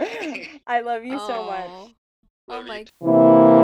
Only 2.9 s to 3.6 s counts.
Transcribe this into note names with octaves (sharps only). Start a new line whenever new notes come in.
C3 E3 A#3 E4